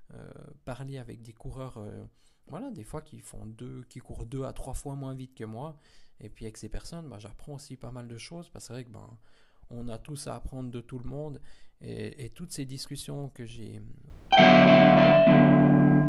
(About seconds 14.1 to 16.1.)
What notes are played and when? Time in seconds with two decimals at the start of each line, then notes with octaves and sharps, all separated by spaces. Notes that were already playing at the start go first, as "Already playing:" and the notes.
14.32 G5
14.37 D3 F#3 B3 E5 F#5
14.67 E5 F#5
14.97 D5 E5
15.27 D3 F#3 B3